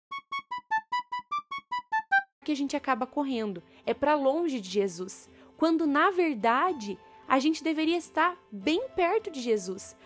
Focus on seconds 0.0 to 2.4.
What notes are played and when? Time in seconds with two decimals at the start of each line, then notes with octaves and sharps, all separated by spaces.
0.12 C#6
0.32 C#6
0.51 B5
0.71 A5
0.93 B5
1.12 B5
1.32 D6
1.52 C#6
1.72 B5
1.93 A5
2.12 G5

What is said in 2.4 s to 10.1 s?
que a gente acaba correndo, é para longe de Jesus. Quando na verdade a gente deveria estar bem perto de Jesus,